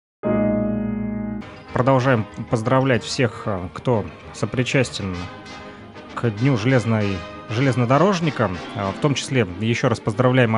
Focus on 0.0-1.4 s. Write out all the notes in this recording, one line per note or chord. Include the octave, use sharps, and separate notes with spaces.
B1 A#2 G#3 D#4 G#4